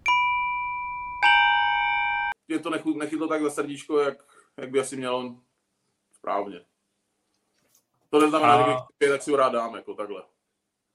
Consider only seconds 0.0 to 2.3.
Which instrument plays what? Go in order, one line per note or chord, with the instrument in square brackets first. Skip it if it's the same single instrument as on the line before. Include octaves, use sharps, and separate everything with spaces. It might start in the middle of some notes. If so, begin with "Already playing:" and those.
[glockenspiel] B5 D7
[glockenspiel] G#5 A#5 F#7 [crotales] G6 C#7 D7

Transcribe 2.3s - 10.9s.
je to nechytlo tak za srdíčko, jak, jak by asi mělo správně. To neznamená, a... že bych tak si ho rád dám, jako takhle.